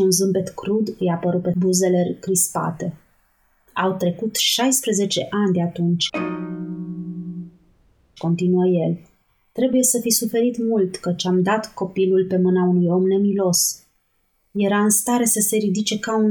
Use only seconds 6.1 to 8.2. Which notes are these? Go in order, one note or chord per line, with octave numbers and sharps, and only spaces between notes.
F3 F#3 D#4 D#5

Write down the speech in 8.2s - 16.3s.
continuă el. Trebuie să fi suferit mult căci am dat copilul pe mâna unui om nemilos. Era în stare să se ridice ca un